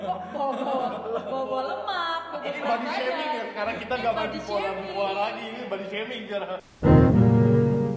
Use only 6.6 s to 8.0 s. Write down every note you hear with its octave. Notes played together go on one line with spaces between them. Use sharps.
F1 D#2 A#2 D#3 F3 C4
A#2 C#3 F#3 G3 A#3